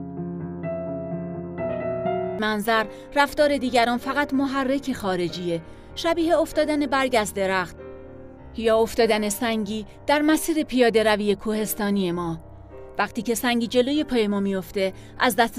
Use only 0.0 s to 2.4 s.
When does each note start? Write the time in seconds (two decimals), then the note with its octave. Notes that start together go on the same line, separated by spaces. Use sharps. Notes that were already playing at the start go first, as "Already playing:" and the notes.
Already playing: F2 C#3
0.17 F3
0.40 F2
0.63 F2 E5
0.87 C#3
1.11 F3
1.34 F2
1.58 B1 E5
1.69 D#5
1.80 B2 E5
2.05 F#3 F5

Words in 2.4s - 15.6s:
منظر رفتار دیگران فقط محرک خارجیه. شبیه افتادن برگ از درخت یا افتادن سنگی در مسیر پیاده روی کوهستانی ما. وقتی که سنگی جلوی پای ما میفته از دست